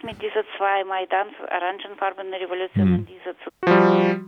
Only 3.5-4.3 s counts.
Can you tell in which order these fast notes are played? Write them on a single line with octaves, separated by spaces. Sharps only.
F#4 F3 G3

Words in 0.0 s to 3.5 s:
mit dieser zwei Maidans, orangenfarbenen Revolutionen, mhm. dieser zu